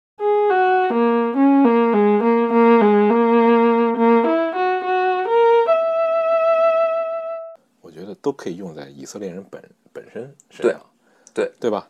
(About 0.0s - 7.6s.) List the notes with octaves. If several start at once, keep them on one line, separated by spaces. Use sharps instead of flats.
G#4
F#4
A#3
C#4
A#3
G#3
A#3
A#3
G#3
A#3
A#3
E4
F#4
F#4
A#4
E5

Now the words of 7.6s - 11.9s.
我觉得都可以用在以色列人本本身身上，对对吧？